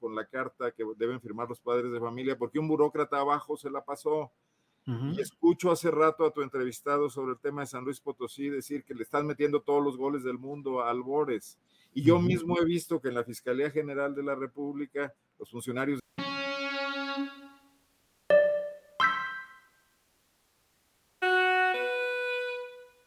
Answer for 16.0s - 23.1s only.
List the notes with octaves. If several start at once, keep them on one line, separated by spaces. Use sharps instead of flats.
C#4
D5
C6 E6 G6 B6
F#4
B4